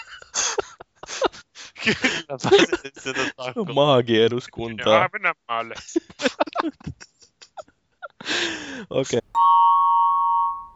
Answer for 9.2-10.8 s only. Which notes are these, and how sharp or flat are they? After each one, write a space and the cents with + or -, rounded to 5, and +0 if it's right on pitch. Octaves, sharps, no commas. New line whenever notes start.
A#5 +0 C#6 +0